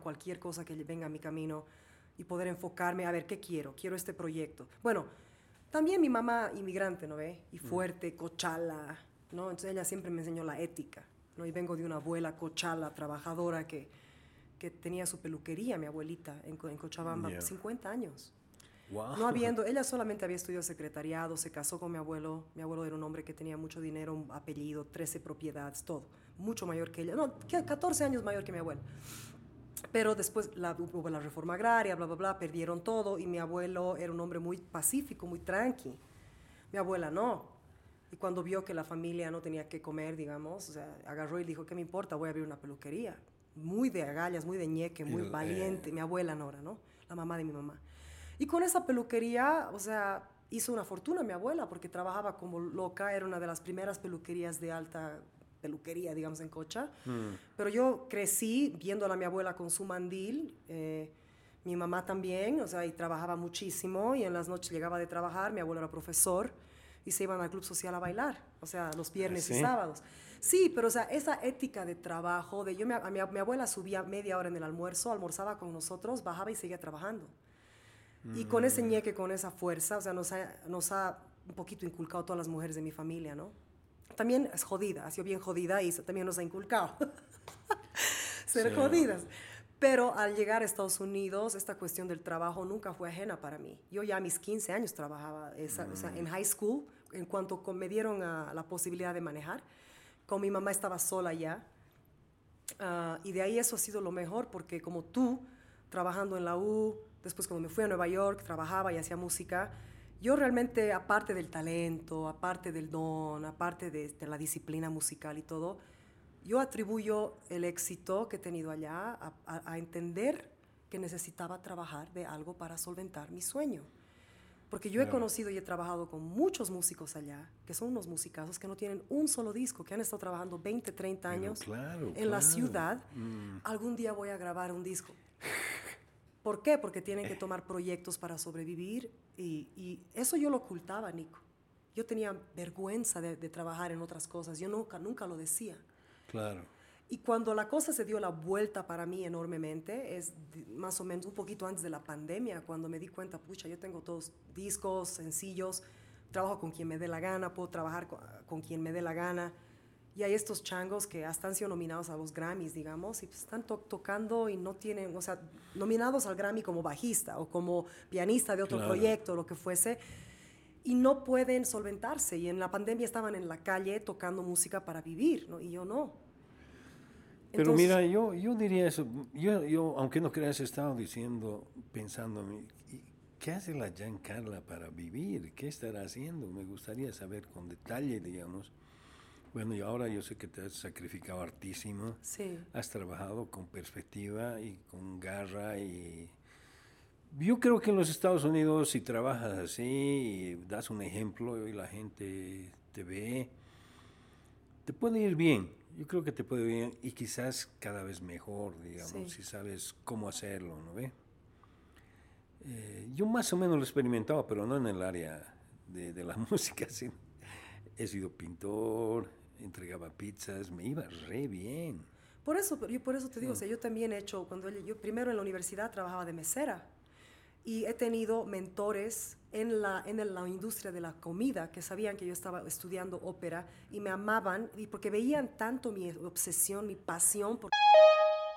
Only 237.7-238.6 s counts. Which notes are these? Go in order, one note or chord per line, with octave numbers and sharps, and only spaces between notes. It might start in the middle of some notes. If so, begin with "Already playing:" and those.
G#5
D#5